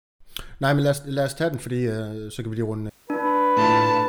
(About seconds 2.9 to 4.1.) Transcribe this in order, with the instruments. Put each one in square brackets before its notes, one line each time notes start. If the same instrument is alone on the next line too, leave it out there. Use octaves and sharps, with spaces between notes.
[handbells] D4 [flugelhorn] B4
[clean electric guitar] A2 A3 F4 [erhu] A5